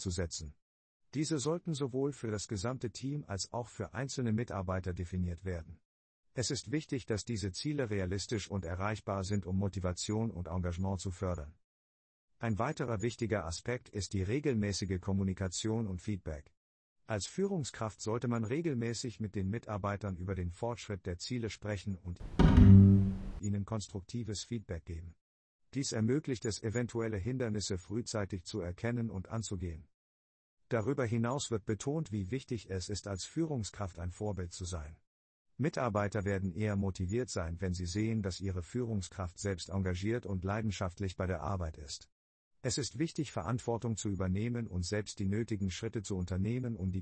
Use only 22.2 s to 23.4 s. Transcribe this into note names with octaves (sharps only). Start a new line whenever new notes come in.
D3
E2
G2